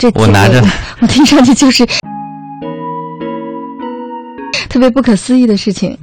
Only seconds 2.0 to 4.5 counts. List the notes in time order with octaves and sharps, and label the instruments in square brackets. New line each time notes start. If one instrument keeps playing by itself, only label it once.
[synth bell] D#3 G#3 C#4 [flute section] G#5
[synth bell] E3 B3 D#4 A#4 C#5 [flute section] B5
[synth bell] A#3 C#4 E4 A#4 C#5
[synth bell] B3 E4 B4 [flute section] A#5
[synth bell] C#4 G#4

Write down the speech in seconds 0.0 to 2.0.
我拿着，我听上去就是